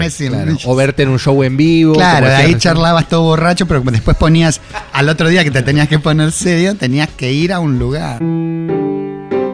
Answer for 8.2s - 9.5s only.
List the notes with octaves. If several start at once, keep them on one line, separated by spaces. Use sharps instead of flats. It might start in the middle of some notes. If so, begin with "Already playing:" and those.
Already playing: E3
D3 G3
G3 C4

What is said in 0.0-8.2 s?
Claro. O verte en un show en vivo. Claro, como de ahí charlabas todo borracho, pero después ponías, al otro día que te tenías que poner serio, tenías que ir a un lugar.